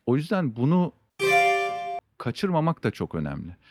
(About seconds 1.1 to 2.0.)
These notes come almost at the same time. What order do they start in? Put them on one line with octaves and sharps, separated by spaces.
G4 C5 D5 F5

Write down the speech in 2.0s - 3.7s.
kaçırmamak da çok önemli.